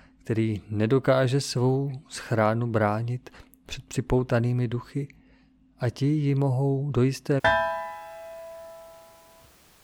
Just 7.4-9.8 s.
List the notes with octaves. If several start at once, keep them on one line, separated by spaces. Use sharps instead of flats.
E5 G#5 B5 G6 A6